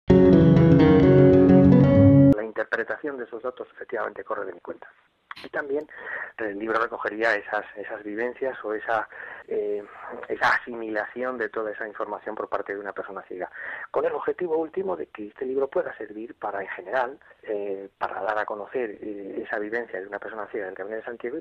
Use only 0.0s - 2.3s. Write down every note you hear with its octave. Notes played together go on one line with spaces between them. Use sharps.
C#3 F#3
F#2
E3
F#2
C#3 E3
C#3
D#3
F#2
F#2 F#3
C#3
C#3
F#2 F#3
F#2
B3
C#3 C#4
G#2